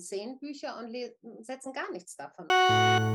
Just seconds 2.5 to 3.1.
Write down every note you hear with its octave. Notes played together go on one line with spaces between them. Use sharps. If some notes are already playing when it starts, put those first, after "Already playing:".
Already playing: F#4 F#5
A2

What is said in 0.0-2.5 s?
zehn Bücher und setzen gar nichts davon